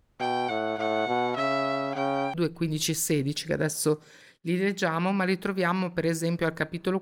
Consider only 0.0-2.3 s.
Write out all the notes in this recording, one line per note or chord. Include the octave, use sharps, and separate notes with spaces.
B2 G5
A2 F#5
A2 F#5
B2
C#3 E5
C#3 G5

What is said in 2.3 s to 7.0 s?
2, 15 e 16, che adesso li leggiamo, ma li troviamo per esempio al capitolo